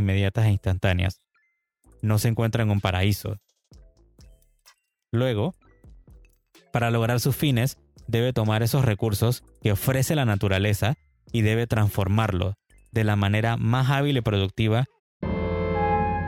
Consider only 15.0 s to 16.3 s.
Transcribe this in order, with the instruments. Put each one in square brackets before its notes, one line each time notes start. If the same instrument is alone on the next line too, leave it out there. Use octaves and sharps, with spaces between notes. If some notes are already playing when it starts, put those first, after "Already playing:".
[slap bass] G#1 F2 F#3 [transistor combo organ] E3 A3 C5
[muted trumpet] G#5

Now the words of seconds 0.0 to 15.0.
inmediatas e instantáneas. No se encuentra en un paraíso. Luego, para lograr sus fines, debe tomar esos recursos que ofrece la naturaleza y debe transformarlos de la manera más hábil y productiva